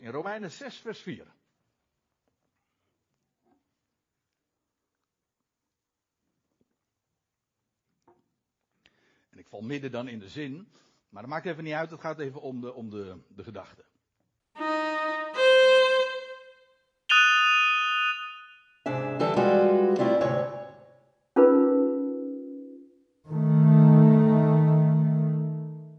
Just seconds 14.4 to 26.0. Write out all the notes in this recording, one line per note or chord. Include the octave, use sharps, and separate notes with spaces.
D#4
C5
D#6 F#6 A6 D#7 F7 G7
G#2 C3 D4 G#4 E5
D3 E3 G3 A4
G3 G#3 F4 F#4 B4
G3 A3 C4 E4 F4 D5
D2 G#2 C3 C#5
C#4 D#4 F4 G#4 A#4 B4
D#3 A3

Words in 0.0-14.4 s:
In Romeinen 6, vers 4. En ik val midden dan in de zin, maar dat maakt even niet uit, het gaat even om de, om de, de gedachte.